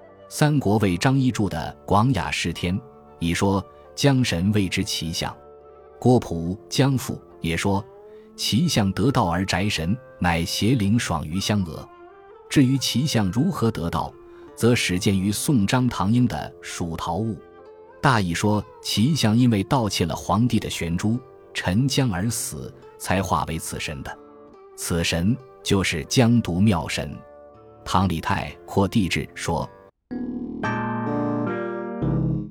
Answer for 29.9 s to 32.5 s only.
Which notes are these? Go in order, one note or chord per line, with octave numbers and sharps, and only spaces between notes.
D#1 B3
A#2 G#3 A5 D6 G6
D3
A#2 G3 A#3
A1 G#2 C3 E3